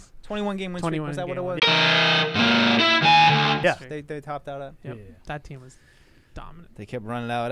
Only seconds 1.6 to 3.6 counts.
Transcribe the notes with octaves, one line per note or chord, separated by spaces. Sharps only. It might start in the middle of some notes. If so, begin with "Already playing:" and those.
E3 A#4
G#2 A#3
E4
D#3 G#5
D2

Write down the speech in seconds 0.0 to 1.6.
stuff. 21 game win streak. 21 Was that what it was?